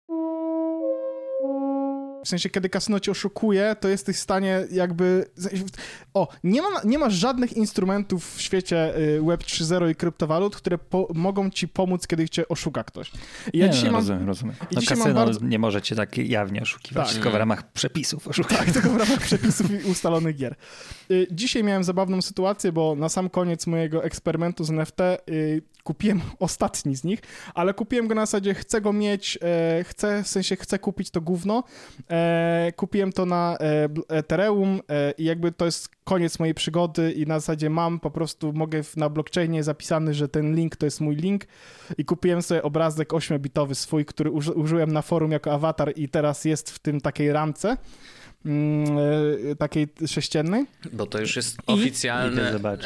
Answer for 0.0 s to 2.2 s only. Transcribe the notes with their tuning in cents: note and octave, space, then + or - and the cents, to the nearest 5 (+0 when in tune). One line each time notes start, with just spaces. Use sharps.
E4 -35
C5 +30
C#4 -20